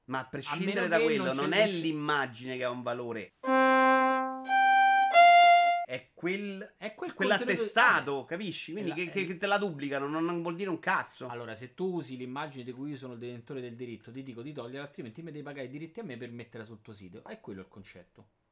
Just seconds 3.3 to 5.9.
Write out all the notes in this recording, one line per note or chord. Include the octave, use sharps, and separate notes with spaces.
C4
G5
F5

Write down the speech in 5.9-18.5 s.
è quel, È quel quell'attestato, capisci? Quindi la- che, che- che te la duplicano, non, non vuol dire un cazzo. Allora, se tu usi l'immagine di cui io sono il detentore del diritto, ti dico di togliere, altrimenti mi devi pagare i diritti a me per metterla sul tuo sito. È quello il concetto.